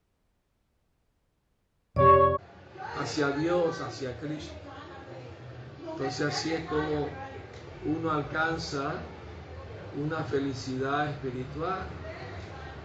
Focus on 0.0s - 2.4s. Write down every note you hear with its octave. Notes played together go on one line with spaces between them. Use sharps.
F2 C3 G4 C#5 D5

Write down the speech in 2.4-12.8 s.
hacia Dios, hacia Cristo. Entonces así es como uno alcanza una felicidad espiritual.